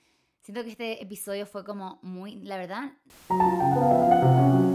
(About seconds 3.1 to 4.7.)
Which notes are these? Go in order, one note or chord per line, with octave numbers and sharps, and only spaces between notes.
F#3 A#5
A5
F4
C#3 G5
F#5
B3
F5
F3 E5
F5
F3 F#5
C3
C#4
F#3